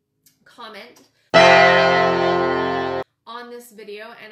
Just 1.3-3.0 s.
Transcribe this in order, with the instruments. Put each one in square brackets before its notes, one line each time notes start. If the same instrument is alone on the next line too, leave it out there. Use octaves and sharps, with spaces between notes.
[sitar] F2 C3 E5